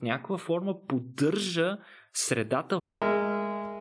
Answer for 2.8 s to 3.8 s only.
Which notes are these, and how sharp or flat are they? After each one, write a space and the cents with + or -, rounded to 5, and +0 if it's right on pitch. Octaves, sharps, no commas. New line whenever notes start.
G#3 -15 A#4 -10 E5 +0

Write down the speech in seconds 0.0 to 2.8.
някаква форма поддържа средата